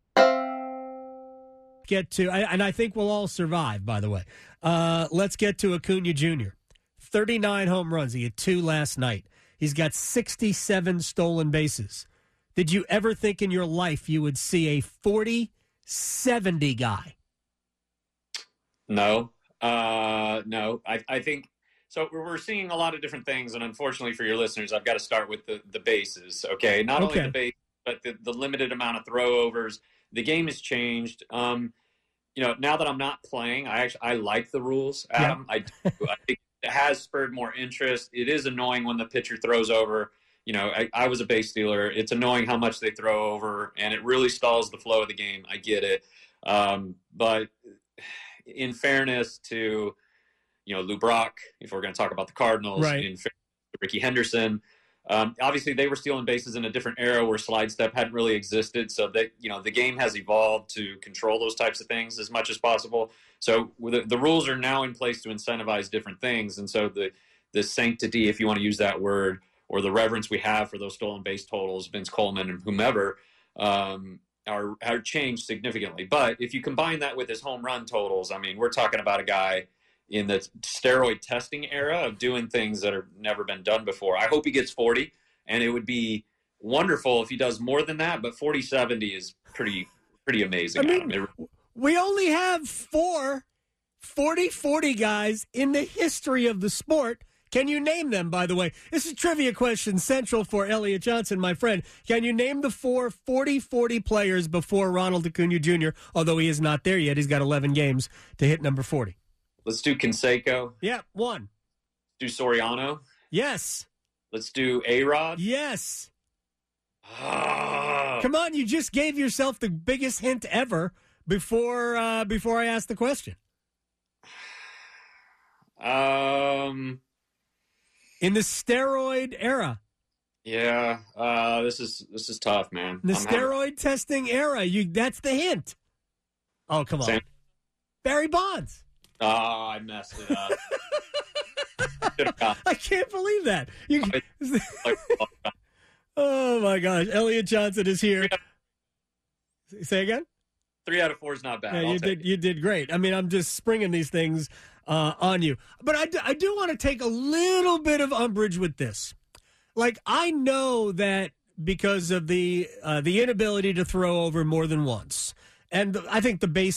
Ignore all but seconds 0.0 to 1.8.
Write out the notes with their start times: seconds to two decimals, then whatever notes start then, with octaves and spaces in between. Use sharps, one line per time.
0.17 C4 E5 F5